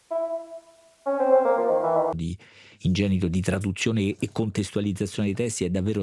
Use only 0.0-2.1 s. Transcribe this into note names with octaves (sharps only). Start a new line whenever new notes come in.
E4
C#4
C4
C4
A#3
F3
D#3
E3
D#3